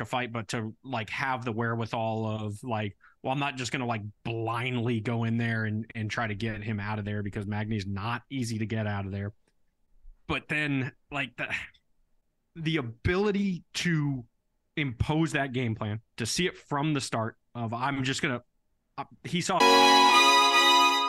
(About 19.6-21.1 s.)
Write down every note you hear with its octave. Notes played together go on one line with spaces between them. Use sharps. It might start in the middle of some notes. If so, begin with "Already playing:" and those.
Already playing: A#3 C#4 F#4 G#5 B5
C#4 F4 G#4 B5 D#6
B5 D#6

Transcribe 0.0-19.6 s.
fight, but to like have the wherewithal of like, well, I'm not just gonna like blindly go in there and and try to get him out of there because Magny's not easy to get out of there. But then like the the ability to impose that game plan, to see it from the start of I'm just gonna uh, he saw